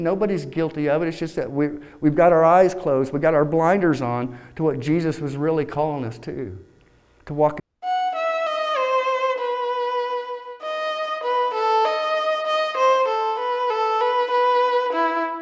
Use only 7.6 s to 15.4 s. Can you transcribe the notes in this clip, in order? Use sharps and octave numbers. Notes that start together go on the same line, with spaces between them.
F#5
E5
D#5
C5
B4
D#5
B4
A4
D#5
D#5
C5
A4
B4
A4
B4
B4
E4